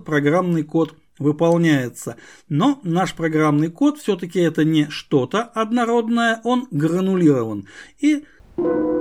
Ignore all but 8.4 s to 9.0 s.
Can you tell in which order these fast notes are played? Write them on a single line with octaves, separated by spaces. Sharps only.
F4 D#4 B4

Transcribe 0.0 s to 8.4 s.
программный код выполняется. Но наш программный код все-таки это не что-то однородное, он гранулирован. И